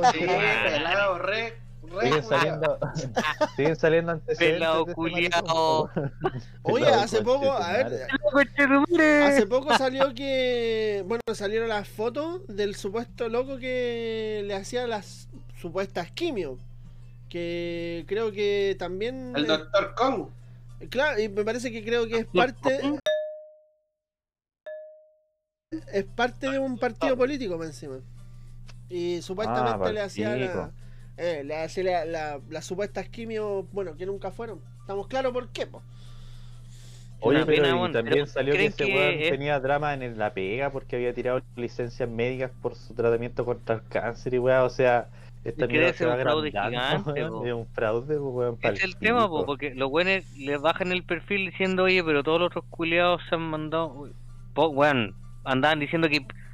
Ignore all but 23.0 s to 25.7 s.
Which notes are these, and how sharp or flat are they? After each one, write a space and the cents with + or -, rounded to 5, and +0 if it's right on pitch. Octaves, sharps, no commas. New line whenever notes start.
D#5 -25
D#5 -10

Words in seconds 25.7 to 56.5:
es parte de un partido político más encima. Y supuestamente Ah, le hacía la, partido. eh, le hacía la- la- las supuestas quimios, bueno, que nunca fueron. Estamos claros por qué, po. Oye, pero pena, y weón, también pero salió que ¿creen ese que weón es- tenía drama en la pega porque había tirado licencias médicas por su tratamiento contra el cáncer y weón, o sea, esta Es que debe mierda va un fraude gigante, es un fraude, weón, Es el tema, po, porque los buenos les bajan el perfil diciendo, oye, pero todos los otros culiados se han mandado. Po, weón, andaban diciendo que.